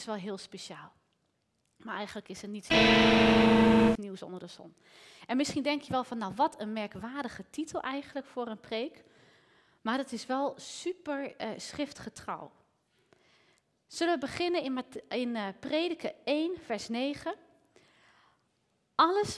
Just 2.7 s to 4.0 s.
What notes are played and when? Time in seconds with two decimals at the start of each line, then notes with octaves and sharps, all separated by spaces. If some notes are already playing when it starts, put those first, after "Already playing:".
2.71 A3 A#3 E4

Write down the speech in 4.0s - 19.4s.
nieuws onder de zon. En misschien denk je wel van, nou wat een merkwaardige titel eigenlijk voor een preek. Maar het is wel super uh, schriftgetrouw. Zullen we beginnen in, in uh, Prediken 1, vers 9. Alles